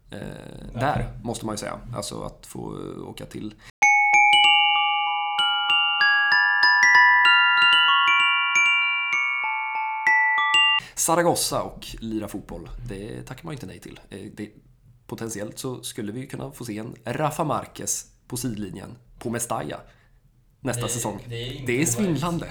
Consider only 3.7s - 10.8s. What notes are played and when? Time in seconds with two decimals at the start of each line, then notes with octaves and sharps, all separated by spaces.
3.82 G#5 C#7
4.13 G#5 D7
4.33 F#7
4.44 D6 F7
4.76 D6
5.07 B5
5.38 F6 F#7
5.69 D6 F7
6.00 D6 G#6
6.32 B5 A6
6.63 B5 A6
6.83 B6
6.95 B5 A6
7.25 F6 F7
7.57 F6 F7
7.73 F#7
7.88 C#6
8.08 D7
8.19 C#6 F7
8.51 C#6 D7
8.66 F7
8.82 F6
9.13 D6 C#7
9.44 A5
9.75 A5
10.07 A5 B6
10.38 D6
10.54 F7